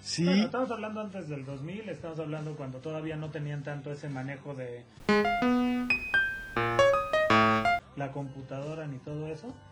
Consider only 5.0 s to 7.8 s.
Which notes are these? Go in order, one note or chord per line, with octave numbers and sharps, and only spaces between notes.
G#3
F5
B3
D#7
G6
A#2
C#5
D#6
D#5
A2
F5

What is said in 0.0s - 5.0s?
Sí, Bueno, estamos hablando antes del 2000, estamos hablando cuando todavía no tenían tanto ese manejo de